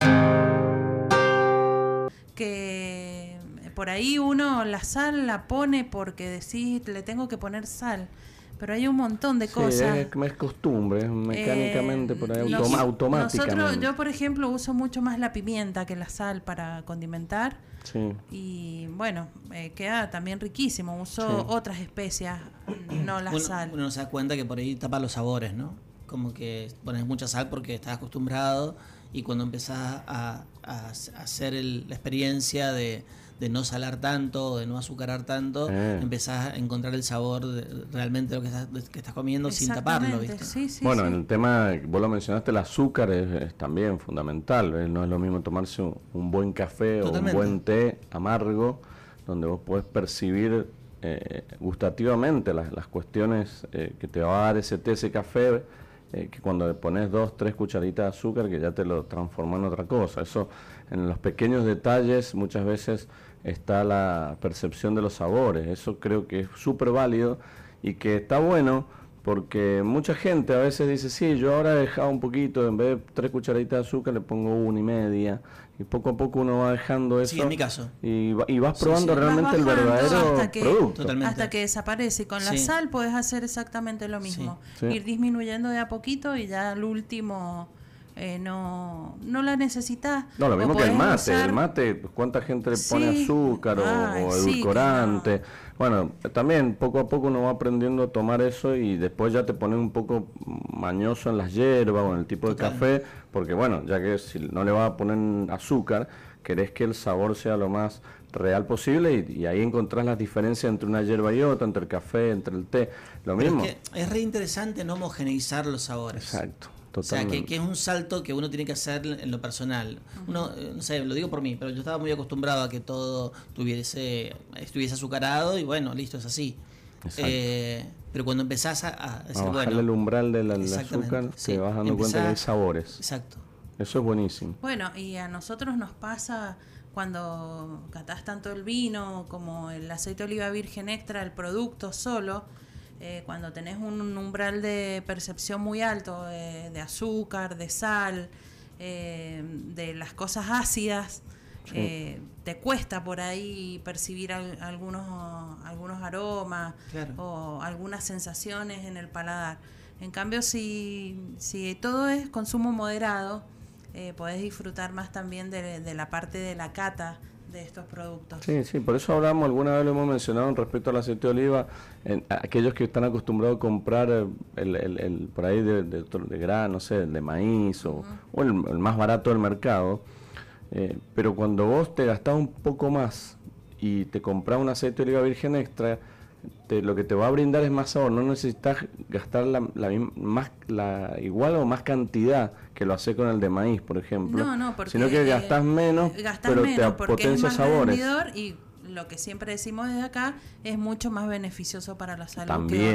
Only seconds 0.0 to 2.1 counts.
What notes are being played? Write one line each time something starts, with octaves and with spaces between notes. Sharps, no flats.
G#2 C3 D#3
G4 A#4 C5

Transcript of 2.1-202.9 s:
que por ahí uno la sal la pone porque decís le tengo que poner sal. Pero hay un montón de cosas. Es, es costumbre, mecánicamente, por ahí, eh, automáticamente. Nosotros, yo, por ejemplo, uso mucho más la pimienta que la sal para condimentar. Sí. Y bueno, eh, queda también riquísimo. Uso otras especias, no la sal. Uno se da cuenta que por ahí tapa los sabores, ¿no? Como que pones mucha sal porque estás acostumbrado y cuando empezás a, hacer la experiencia de, no salar tanto, de no azucarar tanto, eh. empezás a encontrar el sabor de, realmente de lo que estás, que estás comiendo sin taparlo. bueno, en el tema, vos lo mencionaste, el azúcar es, también fundamental. No es lo mismo tomarse un, buen café o un buen té amargo, donde vos podés percibir eh, gustativamente las, las cuestiones eh, que te va a dar ese té, ese café eh, que cuando le pones dos, tres cucharitas de azúcar que ya te lo transforma en otra cosa. Eso, en los pequeños detalles muchas veces está la percepción de los sabores. Eso creo que es súper válido y que está bueno porque mucha gente a veces dice, sí, yo ahora he dejado un poquito, en vez de tres cucharaditas de azúcar le pongo una y media, y poco a poco uno va dejando eso. Sí, en mi caso. Y, vas probando realmente el verdadero producto. Hasta que desaparece. Y con la sal puedes hacer exactamente lo mismo. Ir disminuyendo de a poquito y ya al último eh, no, no la necesitas. No, lo mismo que el mate. El mate, ¿cuánta gente le pone azúcar o, edulcorante? Bueno, también poco a poco uno va aprendiendo a tomar eso y después ya te pones un poco mañoso en las hierbas o en el tipo de café, porque bueno, ya que si no le vas a poner azúcar, querés que el sabor sea lo más real posible y, ahí encontrás las diferencias entre una hierba y otra, entre el café, entre el té, lo mismo. Es, es re interesante no homogeneizar los sabores. Exacto. O sea, que, es un salto que uno tiene que hacer en lo personal. Uno, eh, no sé, lo digo por mí, pero yo estaba muy acostumbrado a que todo tuviese, estuviese azucarado y bueno, listo, es así. Eh, pero cuando empezás a, decir, a bueno, el umbral del, azúcar, te vas dando cuenta que hay sabores. Exacto. Eso es buenísimo. Bueno, y a nosotros nos pasa cuando catás tanto el vino como el aceite de oliva virgen extra, el producto solo, eh, cuando tenés un umbral de percepción muy alto de, azúcar, de sal, eh, de las cosas ácidas, eh, te cuesta por ahí percibir algunos, algunos aromas o algunas sensaciones en el paladar. En cambio, si, si todo es consumo moderado, podés disfrutar más también de, de la parte de la cata de estos productos. Sí, sí, por eso hablamos, alguna vez lo hemos mencionado en respecto al aceite de oliva, en, aquellos que están acostumbrados a comprar el, el, por ahí de, de, de, grano, no sé, de maíz o, el, más barato del mercado, eh, pero cuando vos te gastás un poco más y te compras un aceite de oliva virgen extra, lo que te va a brindar es más sabor, no necesitas gastar la, más, la igual o más cantidad que lo hace con el de maíz, por ejemplo, sino que gastas menos, pero te potencia sabores. Y lo que siempre decimos desde acá es mucho más beneficioso para la salud también, que